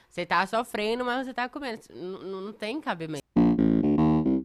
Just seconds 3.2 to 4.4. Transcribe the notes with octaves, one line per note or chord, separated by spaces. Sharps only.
A#1
A1
D2
D#2
C2